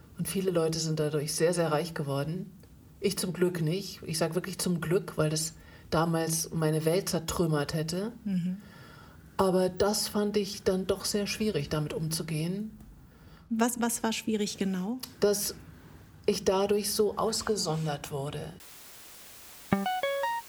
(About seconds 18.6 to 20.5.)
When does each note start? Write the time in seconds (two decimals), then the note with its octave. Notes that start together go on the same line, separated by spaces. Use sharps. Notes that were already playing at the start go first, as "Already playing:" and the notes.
19.73 G3
19.86 F#5
20.03 C#5
20.23 A#5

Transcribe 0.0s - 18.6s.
Und viele Leute sind dadurch sehr, sehr reich geworden. Ich zum Glück nicht. Ich sage wirklich zum Glück, weil das damals meine Welt zertrümmert hätte. Mhm. Aber das fand ich dann doch sehr schwierig, damit umzugehen. Was, was war schwierig genau? Dass ich dadurch so ausgesondert wurde.